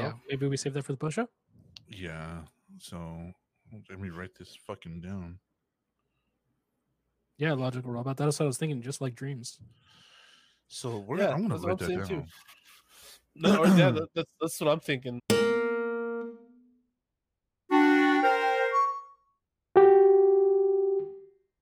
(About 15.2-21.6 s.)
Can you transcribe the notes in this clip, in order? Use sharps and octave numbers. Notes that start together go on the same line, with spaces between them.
A#3
D4 F#4 G5
A#4 C5
C#6
F#4 G4